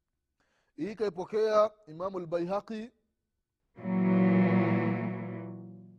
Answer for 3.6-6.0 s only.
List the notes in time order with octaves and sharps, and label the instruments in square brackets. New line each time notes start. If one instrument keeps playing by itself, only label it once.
[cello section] A#2 E3 F#3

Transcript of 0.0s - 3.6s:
Hii ikaipokea imamu lbaihaqi